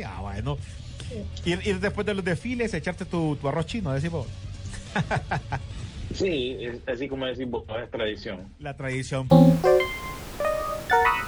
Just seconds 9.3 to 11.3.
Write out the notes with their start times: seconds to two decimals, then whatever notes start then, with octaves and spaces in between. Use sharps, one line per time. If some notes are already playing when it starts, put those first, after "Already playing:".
9.31 E2 C4 C#4
9.64 F#4 C5 D5
9.80 C6
10.40 D5 D#5
10.90 A#4 F#5 A6
11.05 A#5 B5 C#6 D#6 E6 F#6